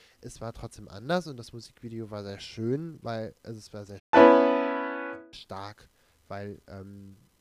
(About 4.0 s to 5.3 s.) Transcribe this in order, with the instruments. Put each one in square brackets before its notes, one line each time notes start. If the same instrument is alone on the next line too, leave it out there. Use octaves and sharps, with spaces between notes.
[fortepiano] B3 C#4 E4 B4 A5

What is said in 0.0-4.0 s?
Es war trotzdem anders und das Musikvideo war sehr schön, weil, also es war sehr